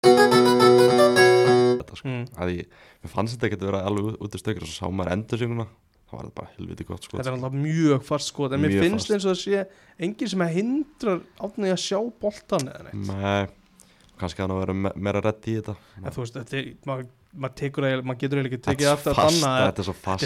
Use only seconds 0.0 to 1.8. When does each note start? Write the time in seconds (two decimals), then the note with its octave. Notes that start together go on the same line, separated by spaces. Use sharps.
0.04 B2 F#4
0.17 G#4
0.32 B2 A4
0.45 B4
0.60 B2 A4
0.78 B4
0.88 B2
0.98 D5
1.16 B2 C#5
1.45 B2